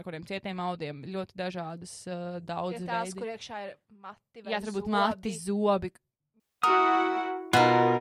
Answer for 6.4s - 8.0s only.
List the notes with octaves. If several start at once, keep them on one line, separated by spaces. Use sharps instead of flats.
E4 F#4 A#4 F#5 D#6
B2 D#4 F4 A#4 F5 F#5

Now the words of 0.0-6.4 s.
kuriem cietiem audiem, ļoti dažādas, uh, daudz Ir tās, veidi. kur iekšā ir mati vai Jā, tur būtu zobi. mati, zobi.